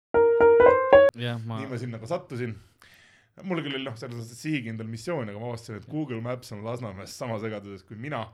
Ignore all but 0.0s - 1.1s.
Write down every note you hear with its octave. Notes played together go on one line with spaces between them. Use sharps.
A#4
A#4
B4
C5
C#5